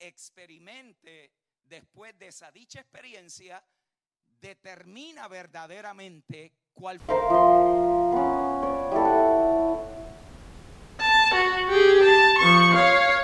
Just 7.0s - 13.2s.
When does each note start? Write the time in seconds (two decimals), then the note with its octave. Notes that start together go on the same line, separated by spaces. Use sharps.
7.09 A#4 C5 E5 F5
7.30 F3 C6
8.12 B3 C#4
8.63 C#5 D5
8.92 G3 E4 A4
9.05 F#5
11.01 A5
11.34 F#4
11.69 G4 G#4
12.03 A5
12.38 F3 C#6
12.74 C#5 F5